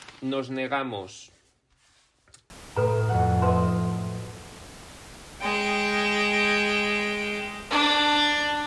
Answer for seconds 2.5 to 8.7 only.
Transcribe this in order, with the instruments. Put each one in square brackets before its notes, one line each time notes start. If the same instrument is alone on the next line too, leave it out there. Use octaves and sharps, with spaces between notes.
[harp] A2 [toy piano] A4 B4 A#5
[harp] F2 F#3 F#5
[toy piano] D#4 B4 C6 [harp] D#5 E5
[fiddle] G#3 G5
[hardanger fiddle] D4